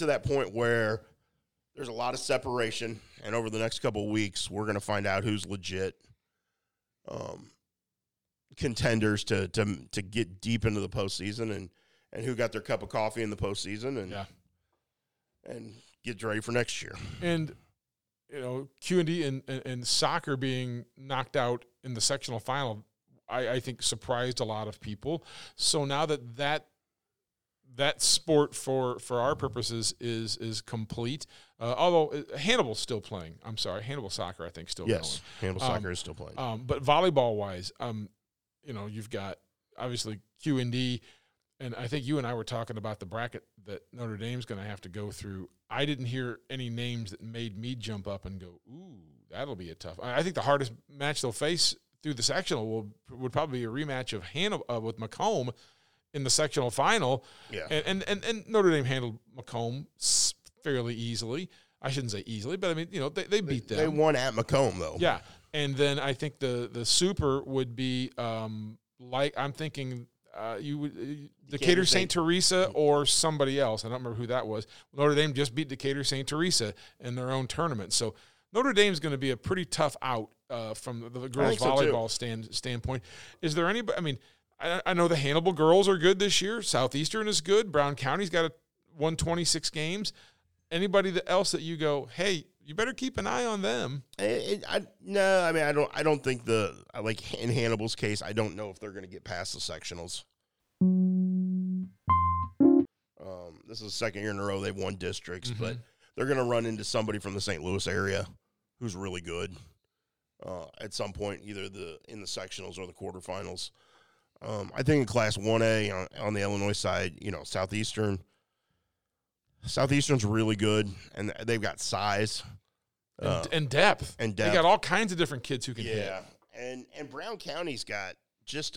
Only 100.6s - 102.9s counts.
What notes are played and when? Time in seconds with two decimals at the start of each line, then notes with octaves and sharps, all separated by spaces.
100.81 F#3
102.08 F2 C6
102.60 C#4 D#4 F4